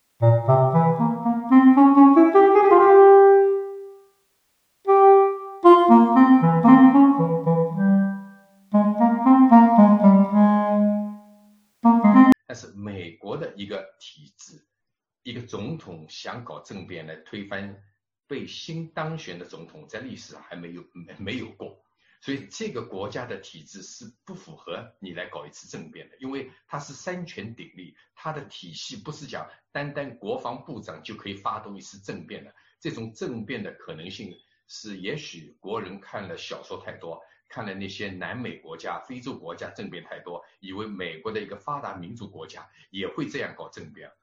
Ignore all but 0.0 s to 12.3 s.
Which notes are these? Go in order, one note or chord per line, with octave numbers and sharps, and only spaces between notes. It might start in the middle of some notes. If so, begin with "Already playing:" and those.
A#2
C3
E3
A#3
A#3
C4
C#4
C#4
E4
G4
G#4
G4
F4
G4
G4
F4
A#3
C4
E3
A#3
C4
C#4
E3
E3
G3
G#3
A#3
C4
A#3
G#3
G3
G#3
A#3
G#3
C4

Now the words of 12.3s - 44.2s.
但是美国的一个体制，一个总统想搞政变来推翻被新当选的总统，在历史还没有没没有过。所以这个国家的体制是不符合你来搞一次政变的，因为它是三权鼎立，它的体系不是讲单单国防部长就可以发动一次政变的。这种政变的可能性。是，也许国人看了小说太多，看了那些南美国家、非洲国家政变太多，以为美国的一个发达民主国家也会这样搞政变。